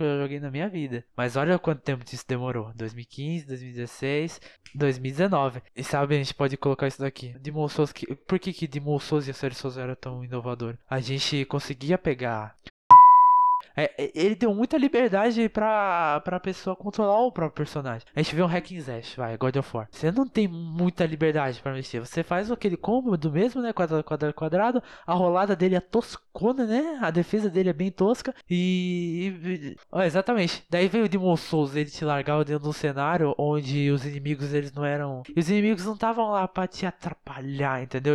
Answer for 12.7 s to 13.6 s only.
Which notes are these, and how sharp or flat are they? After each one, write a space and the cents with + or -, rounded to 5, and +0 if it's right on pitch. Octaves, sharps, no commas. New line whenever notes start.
B5 +10